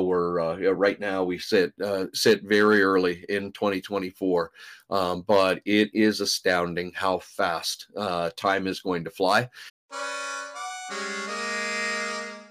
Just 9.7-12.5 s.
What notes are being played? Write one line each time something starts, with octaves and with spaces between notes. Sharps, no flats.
C#4 B4 D5
F#5 D6
G3 G#3 C#4
G#3 A#3 D#5